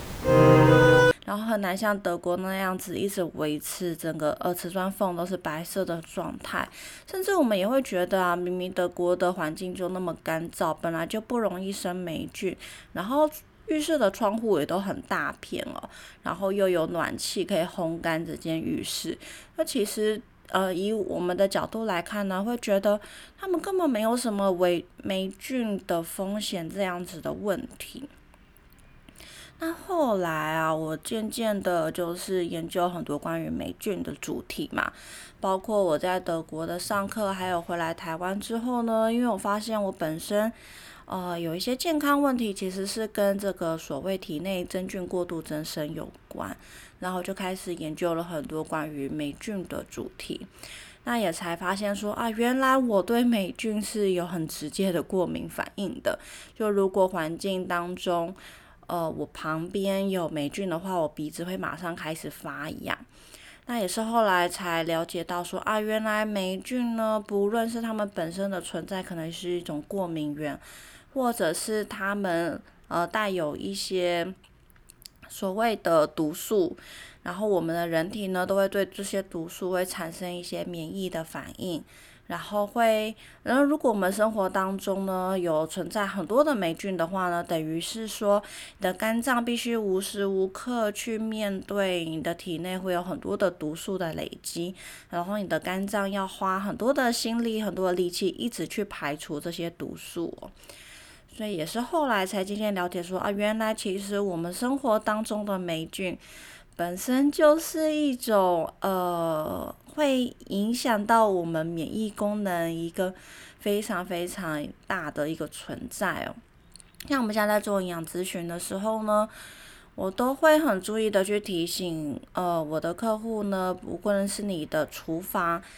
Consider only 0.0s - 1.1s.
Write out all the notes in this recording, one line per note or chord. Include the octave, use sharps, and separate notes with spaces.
E2 C3 D#3 C5
B4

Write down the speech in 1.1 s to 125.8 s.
然后很难像德国那样子一直维持整个呃瓷砖缝都是白色的状态，甚至我们也会觉得啊，明明德国的环境就那么干燥，本来就不容易生霉菌，然后浴室的窗户也都很大片哦，然后又有暖气可以烘干这间浴室，那其实。呃，以我们的角度来看呢，会觉得他们根本没有什么违霉菌的风险这样子的问题。那后来啊，我渐渐的就是研究很多关于霉菌的主题嘛，包括我在德国的上课，还有回来台湾之后呢，因为我发现我本身。呃，有一些健康问题其实是跟这个所谓体内真菌过度增生有关，然后就开始研究了很多关于霉菌的主题，那也才发现说啊，原来我对霉菌是有很直接的过敏反应的。就如果环境当中，呃，我旁边有霉菌的话，我鼻子会马上开始发痒。那也是后来才了解到说啊，原来霉菌呢，不论是它们本身的存在，可能是一种过敏源。或者是它们呃带有一些所谓的毒素，然后我们的人体呢都会对这些毒素会产生一些免疫的反应，然后会，然后如果我们生活当中呢有存在很多的霉菌的话呢，等于是说你的肝脏必须无时无刻去面对你的体内会有很多的毒素的累积，然后你的肝脏要花很多的心力、很多的力气，一直去排除这些毒素。所以也是后来才渐渐了解说啊，原来其实我们生活当中的霉菌本身就是一种呃，会影响到我们免疫功能一个非常非常大的一个存在哦。像我们现在在做营养咨询的时候呢。我都会很注意的去提醒，呃，我的客户呢，不论是你的厨房